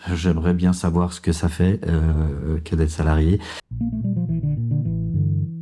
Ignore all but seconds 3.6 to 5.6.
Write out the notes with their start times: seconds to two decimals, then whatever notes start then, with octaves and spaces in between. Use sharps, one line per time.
3.71 A#1
3.81 A#3
3.93 A3
4.00 A#2 G3
4.16 F3
4.28 A#1 E3
4.43 D3
4.57 A#2
4.71 D3
4.85 A1 E3
5.14 G2 D3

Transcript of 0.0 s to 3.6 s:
J'aimerais bien savoir ce que ça fait euh, que d'être salarié.